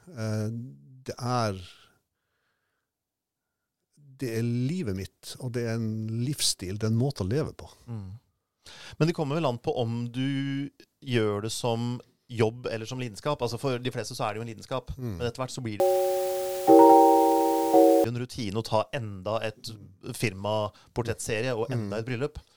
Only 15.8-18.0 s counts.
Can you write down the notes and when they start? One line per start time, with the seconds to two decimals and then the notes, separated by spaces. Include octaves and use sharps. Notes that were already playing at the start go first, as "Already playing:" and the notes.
Already playing: F#4 C#5 G5
16.67 E4 G4 A#4 C#5 G5
16.79 A#5
16.89 G5
17.73 E4 G4 A#4 C#5 F#5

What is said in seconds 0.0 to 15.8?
Eh, det er Det er livet mitt, og det er en livsstil, det er en måte å leve på. Men det kommer vel an på om du gjør det som jobb eller som lidenskap. Altså For de fleste så er det jo en lidenskap, men etter hvert så blir